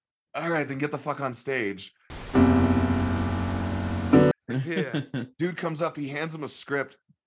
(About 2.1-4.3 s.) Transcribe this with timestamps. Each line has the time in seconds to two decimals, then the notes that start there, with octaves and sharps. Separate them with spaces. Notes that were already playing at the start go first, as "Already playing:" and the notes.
2.34 F#1 E2 C3
4.13 D3 F#3 B3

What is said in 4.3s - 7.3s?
Yeah. dude comes up he hands him a script.